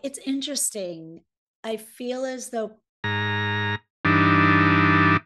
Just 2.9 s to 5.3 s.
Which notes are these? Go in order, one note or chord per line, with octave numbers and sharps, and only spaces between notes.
G#2 A#5
G2 E3 D4 D#4